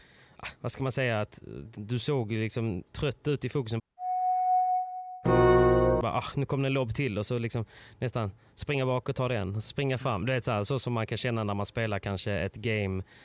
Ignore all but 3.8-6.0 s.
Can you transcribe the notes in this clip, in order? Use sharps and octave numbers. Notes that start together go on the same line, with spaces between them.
F#5
B1 B2 D#3 F3 F#4 C5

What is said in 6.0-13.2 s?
Bara, ah, nu kom det en lobb till och så liksom nästan springa bak och ta den, springa fram. Du vet, så, här, så som man kan känna när man spelar kanske ett game